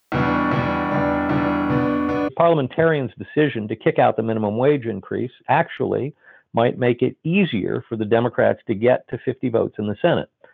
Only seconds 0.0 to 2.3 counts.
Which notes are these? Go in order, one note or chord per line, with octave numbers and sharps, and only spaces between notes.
E2 B2 G3 D4
E2 B2 G3 D4
E2 B2 G3 D4
E2 B2 G3 D4
B2 B3 D4
B2 B3 D4